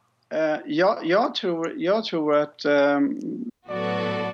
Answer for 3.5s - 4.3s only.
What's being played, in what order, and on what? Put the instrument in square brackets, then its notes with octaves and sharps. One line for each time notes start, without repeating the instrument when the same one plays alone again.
[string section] A2 F#3 B3 F#4 A4 [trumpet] D5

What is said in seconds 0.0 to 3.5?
uh, jag, jag, tror, jag tror att um,